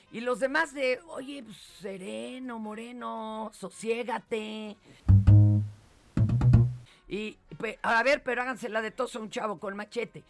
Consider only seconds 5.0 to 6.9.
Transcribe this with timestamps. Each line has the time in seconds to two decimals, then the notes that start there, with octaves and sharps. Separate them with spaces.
5.08 G2
5.27 G#2
6.17 A2
6.29 A#2
6.41 B2
6.53 A#2